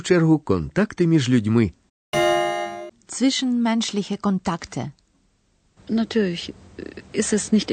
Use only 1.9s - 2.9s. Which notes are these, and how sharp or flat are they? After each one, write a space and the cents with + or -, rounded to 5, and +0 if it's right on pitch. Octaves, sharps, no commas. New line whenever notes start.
G#3 -30 F4 +0